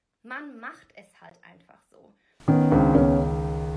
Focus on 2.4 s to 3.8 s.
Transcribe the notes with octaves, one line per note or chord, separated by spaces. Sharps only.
D#3 B3 C#4
C#2 C4 D4
C#2 B3 C#4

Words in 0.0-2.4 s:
Man macht es halt einfach so.